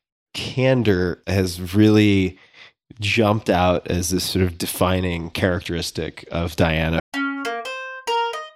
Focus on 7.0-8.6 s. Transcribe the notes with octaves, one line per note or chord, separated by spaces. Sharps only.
C#4
A#3
C5
A#4
D#5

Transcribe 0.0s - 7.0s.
candor has really jumped out as this sort of defining characteristic of Diana